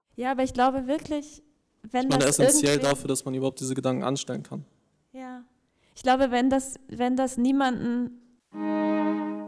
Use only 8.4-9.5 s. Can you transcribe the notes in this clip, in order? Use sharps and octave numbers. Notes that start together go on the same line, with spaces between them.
G#3 D#4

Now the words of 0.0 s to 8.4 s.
Ja, aber ich glaube wirklich, wenn ich meine, das essentiell irgendwie- dafür, dass man überhaupt diese Gedanken anstellen kann. Ja. Ich glaube, wenn das, wenn das niemanden